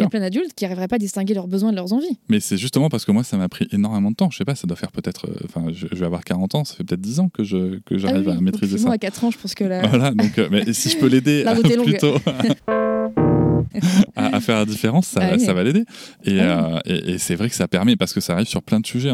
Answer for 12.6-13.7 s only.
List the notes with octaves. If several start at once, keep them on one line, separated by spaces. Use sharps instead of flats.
A3 C5
E2 A#2 D3 D#3